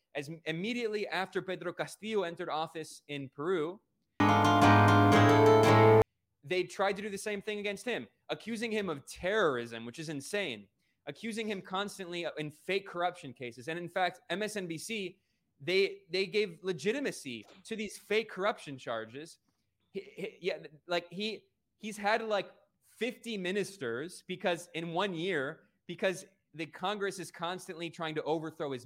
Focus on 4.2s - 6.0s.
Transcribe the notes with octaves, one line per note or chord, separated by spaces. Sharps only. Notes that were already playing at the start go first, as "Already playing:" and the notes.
Already playing: G#2 G#3 B3 D4 A4
F4
F4
G#2 G#3 B3 D4 F4
F4
A2 G#3 C4 E4 G#4
A4
A4
A2 G#3 C4 E4 A4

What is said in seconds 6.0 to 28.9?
they tried to do the same thing against him, accusing him of terrorism, which is insane, accusing him constantly in fake corruption cases. And in fact, MSNBC they they gave legitimacy to these fake corruption charges. He, yeah, like he he's had like 50 ministers because in one year because the Congress is constantly trying to overthrow his